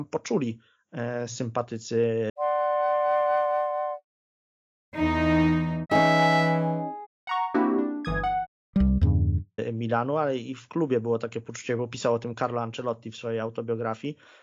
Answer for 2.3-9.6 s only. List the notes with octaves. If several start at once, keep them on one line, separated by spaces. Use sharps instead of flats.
D5 F#5 C6
E2 E3 D#4
E3 C#4 D#4 G#4 E5
F#5 A#5 C#6
A#3 C4 D4 E4 F#4 G4
D4
G1 E3 D#6 G#6
F#5
C2 G3
E2 G2 C#3